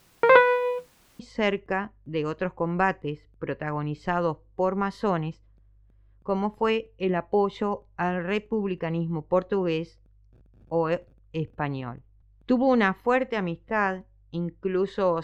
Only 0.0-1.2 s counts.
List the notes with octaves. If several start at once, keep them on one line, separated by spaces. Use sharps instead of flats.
A#4
C5
B4